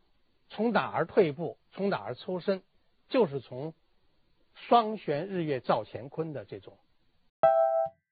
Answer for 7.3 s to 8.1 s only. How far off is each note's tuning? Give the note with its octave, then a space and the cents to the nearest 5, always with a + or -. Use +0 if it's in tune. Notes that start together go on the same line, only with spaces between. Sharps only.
E5 +0 G5 +0